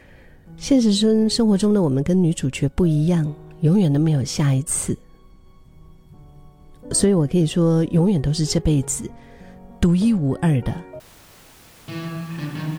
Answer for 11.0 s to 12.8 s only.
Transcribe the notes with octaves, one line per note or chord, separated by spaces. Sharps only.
E3
D3
D#3